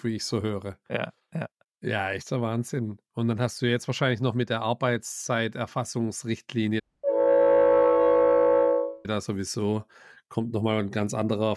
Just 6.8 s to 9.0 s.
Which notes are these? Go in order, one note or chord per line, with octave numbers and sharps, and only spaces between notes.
E4 A4 B4 C#5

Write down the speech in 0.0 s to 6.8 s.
wie ich so höre. Ja, ja. Ja, echter Wahnsinn. Und dann hast du jetzt wahrscheinlich noch mit der Arbeitszeiterfassungsrichtlinie